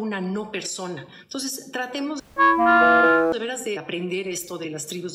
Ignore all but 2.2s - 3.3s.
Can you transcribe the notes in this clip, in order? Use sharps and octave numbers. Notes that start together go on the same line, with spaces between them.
E4 C#5
A#3
F4
E3
E3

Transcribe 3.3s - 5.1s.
de veras de aprender esto de las tribus